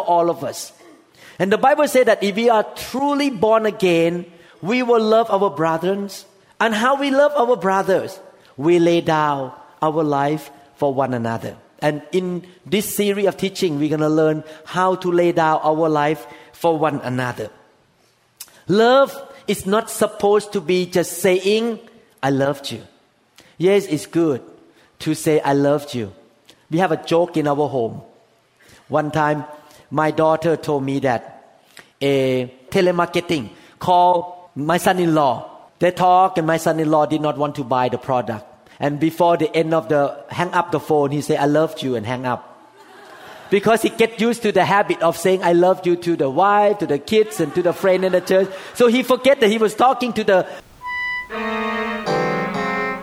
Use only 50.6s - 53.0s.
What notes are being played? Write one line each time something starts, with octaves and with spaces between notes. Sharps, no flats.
B5
A3 A#3 D#5
D3 E3 F#3 G#3 C4 G4
C#3 C4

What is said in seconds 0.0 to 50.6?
all of us. And the Bible says that if we are truly born again, we will love our brothers. And how we love our brothers, we lay down our life for one another. And in this series of teaching, we're going to learn how to lay down our life for one another. Love is not supposed to be just saying, I loved you. Yes, it's good to say, I loved you. We have a joke in our home. One time, my daughter told me that a telemarketing called my son-in-law. They talked and my son-in-law did not want to buy the product. And before the end of the hang up the phone, he said, I loved you and hang up. Because he get used to the habit of saying, I love you to the wife, to the kids, and to the friend in the church. So he forget that he was talking to the